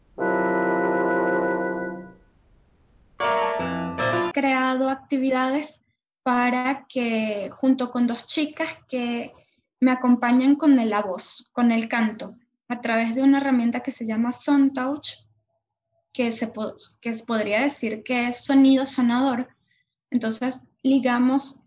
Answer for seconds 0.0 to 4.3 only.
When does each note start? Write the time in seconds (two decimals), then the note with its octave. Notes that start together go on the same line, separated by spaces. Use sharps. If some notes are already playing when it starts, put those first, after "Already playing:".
0.19 C3 D#3 F3 F#3 E4 B4
3.20 A3 A#3 A#4 C#5 D5 E5 A#5
3.41 A5
3.59 F2 E3
3.98 B1 A#2 A#3 C5 D5 E5
4.13 F4 B4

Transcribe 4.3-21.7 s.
creado actividades para que, junto con dos chicas que me acompañan con la voz, con el canto, a través de una herramienta que se llama Touch, que se que podría decir que es sonido sonador. Entonces, ligamos